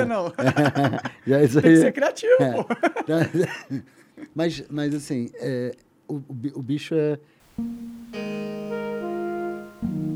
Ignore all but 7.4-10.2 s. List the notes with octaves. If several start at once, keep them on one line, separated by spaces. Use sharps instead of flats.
A#3
D#3 G#3
A#4
F4
D#3 F#3 G3 A#3